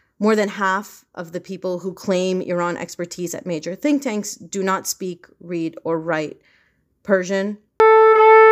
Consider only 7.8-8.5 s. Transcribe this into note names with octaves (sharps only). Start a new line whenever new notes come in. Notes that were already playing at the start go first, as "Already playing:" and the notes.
Already playing: A4
A4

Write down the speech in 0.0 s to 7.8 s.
more than half of the people who claim Iran expertise at major think tanks do not speak, read, or write Persian.